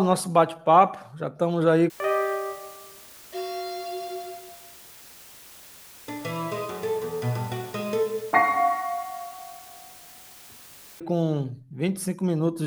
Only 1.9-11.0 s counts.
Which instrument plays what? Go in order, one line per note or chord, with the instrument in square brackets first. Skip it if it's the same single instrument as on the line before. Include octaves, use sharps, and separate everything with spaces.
[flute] G4 [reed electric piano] D5 D#5
[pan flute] F#4 [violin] F5
[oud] D4
E3
G#3
F#2
A4
E2
B2
G2
F#4
G#3
A4
[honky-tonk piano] F5 F#5 C#6 A#6 C7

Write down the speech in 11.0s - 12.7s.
com 25 minutos